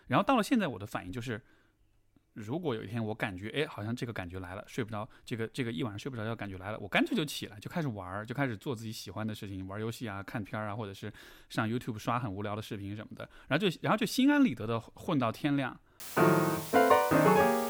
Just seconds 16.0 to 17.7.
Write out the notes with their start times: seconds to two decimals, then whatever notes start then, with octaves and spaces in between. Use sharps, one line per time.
16.17 A2 D#3 F3 F#3 D#4 F#4
16.73 A3 C4 B4 F5
16.90 B4 D5 F#5 A#5 C6
17.11 D#3 C4 D4 D#4
17.25 F#3 G#4 A4 C#6
17.36 A#3 G4 G#4 C#5 G#5